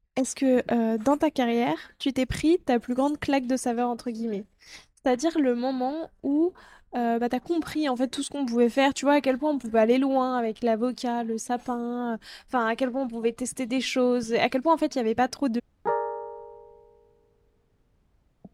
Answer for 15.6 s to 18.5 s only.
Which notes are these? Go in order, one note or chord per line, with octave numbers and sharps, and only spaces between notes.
G#4 A#4 D5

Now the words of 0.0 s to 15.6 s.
est-ce que euh, dans ta carrière, tu t'es pris ta plus grande claque de saveur, entre guillemets? C'est-à-dire le moment où euh, bah, tu as compris en fait tout ce qu'on pouvait faire, tu vois, à quel point on pouvait aller loin avec l'avocat, le sapin, enfin à quel point on pouvait tester des choses, à quel point en fait il n'y avait pas trop de